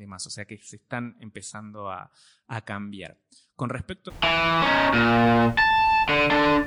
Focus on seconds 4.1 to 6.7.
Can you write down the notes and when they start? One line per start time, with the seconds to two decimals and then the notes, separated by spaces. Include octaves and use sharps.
4.23 E3
4.62 C#4 D#4
4.94 A#2
5.58 A5
6.09 D3
6.31 D4 A4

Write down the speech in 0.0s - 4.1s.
demás. O sea que se están empezando a, a cambiar. Con respecto